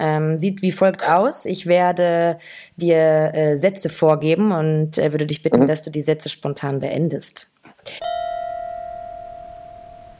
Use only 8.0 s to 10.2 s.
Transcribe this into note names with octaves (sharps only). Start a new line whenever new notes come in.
E5 F5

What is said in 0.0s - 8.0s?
Ähm, sieht wie folgt aus. Ich werde dir äh, Sätze vorgeben und äh, würde dich bitten, mhm. dass du die Sätze spontan beendest.